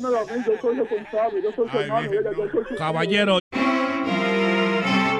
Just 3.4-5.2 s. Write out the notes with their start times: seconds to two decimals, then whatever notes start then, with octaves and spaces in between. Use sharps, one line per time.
3.52 C4 C#4 E4
4.05 F3 G3 E4 F4 A#4
4.83 C3 G3 C4 C#4 A4